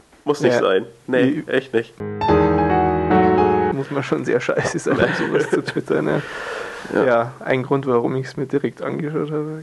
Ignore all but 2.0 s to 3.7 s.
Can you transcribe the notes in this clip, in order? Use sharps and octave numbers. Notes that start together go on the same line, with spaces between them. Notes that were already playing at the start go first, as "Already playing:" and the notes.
Already playing: G#2 D#3 G#3
A5
E2 D#3 G#3 G#4 G#5
G#5
F#4 F#5
G#2 F#3 A3 F#4 F#5
G#4 G#5